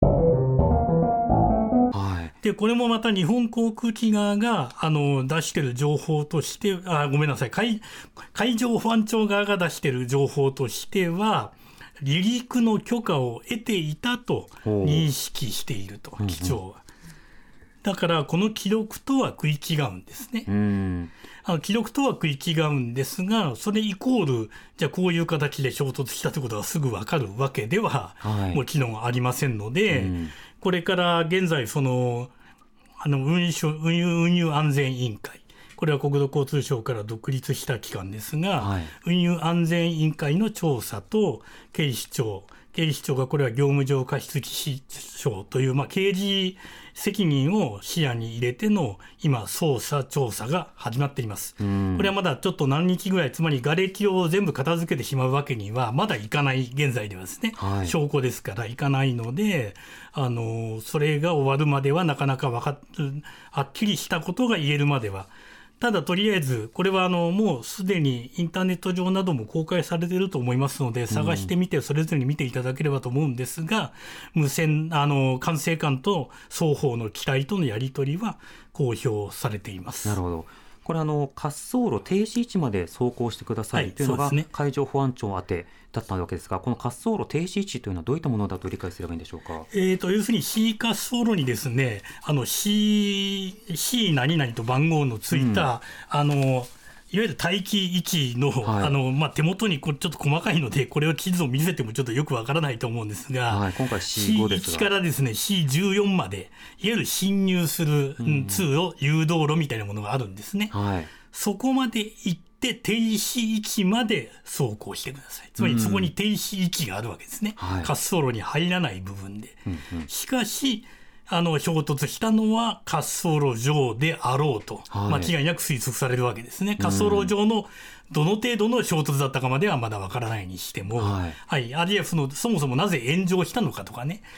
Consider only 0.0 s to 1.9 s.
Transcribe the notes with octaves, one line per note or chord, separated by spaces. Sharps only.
F#1
E3
C3
D#2
A#3
E3
A#3
A1
A3
B3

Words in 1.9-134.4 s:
はい。で、これもまた日本航空機側が、あの、出してる情報として、あ、ごめんなさい、海、海上保安庁側が出してる情報としては、離陸の許可を得ていたと認識していると、機長は。だから、この記録とは食い違うんですね。うん。あの記録とは食い違うんですが、それイコール、じゃあこういう形で衝突したということがすぐわかるわけでは、はい。もちろんありませんので、うん。これから現在、その、あの運輸省運輸運輸安全委員会、これは国土交通省から独立した機関ですが、はい。運輸安全委員会の調査と警視庁、警視庁がこれは業務上過失致死傷という、まあ、刑事責任を視野に入れての今、捜査、調査が始まっています。ん。これはまだちょっと何日ぐらい、つまり瓦礫を全部片付けてしまうわけには、まだいかない現在ではですね、はい。証拠ですからいかないので、あの、それが終わるまではなかなかわかっ、はっきりしたことが言えるまでは、ただとりあえず、これはあの、もうすでにインターネット上なども公開されていると思いますので、探してみて、それぞれに見ていただければと思うんですが、無線、あの、管制官と双方の機体とのやり取りは公表されています。なるほど。これあの滑走路停止位置まで走行してくださはいいというのがね海上保安庁宛てだったわけですが、この滑走路停止位置というのはどういったものだと理解すればいいんでしょうか？えー、と要するに C 滑走路にですね、あの C、C 何々と番号のついた、あの、いわゆる大気位置の,、はいあのまあ、手元にこうちょっと細かいので、これを地図を見せてもちょっとよくわからないと思うんですが、はい今回 C5 ですが C1 からですね C14 まで、いわ ゆる侵入する、うん通路、誘導路みたいなものがあるんですね。はい。そこまで行って、停止位置まで走行してください。つまりそこに停止位置があるわけですね。はい滑走路に入らない部分で。しかし、あの、衝突したのは滑走路上であろうと、はい。間違いなく推測されるわけですね。滑走路上のどの程度の衝突だったかまではまだわからないにしても、はい。はい、あるいはその、そもそもなぜ炎上したのかとかね、